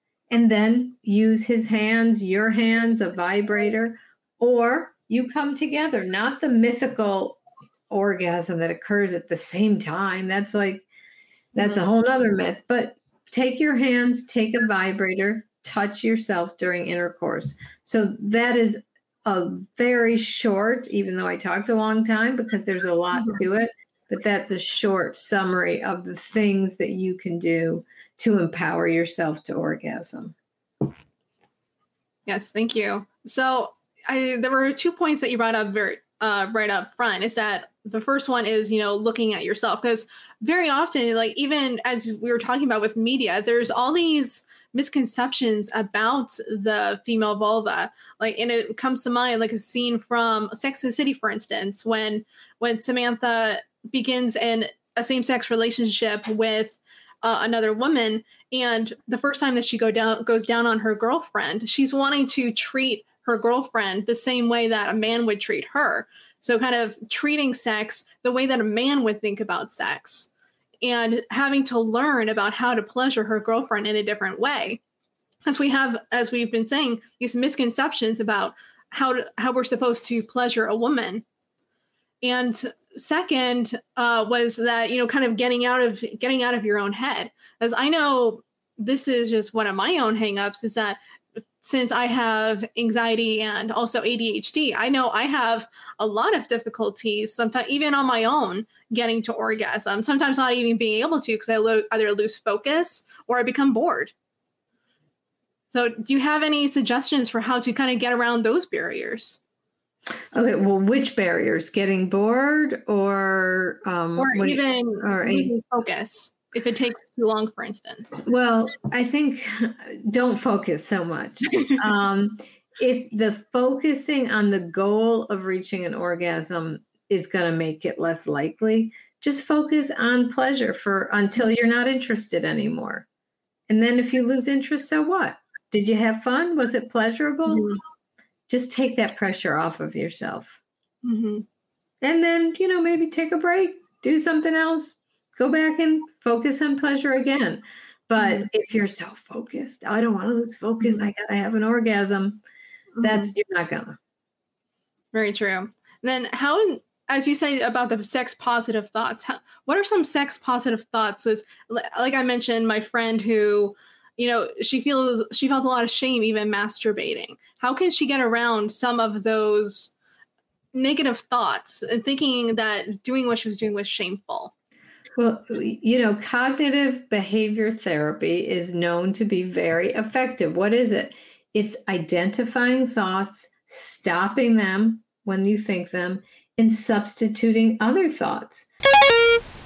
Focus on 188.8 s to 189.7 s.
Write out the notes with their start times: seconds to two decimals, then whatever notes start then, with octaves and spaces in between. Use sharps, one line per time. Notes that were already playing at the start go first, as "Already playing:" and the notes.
188.85 C#5
188.93 G#5
189.02 C#5
189.10 A#4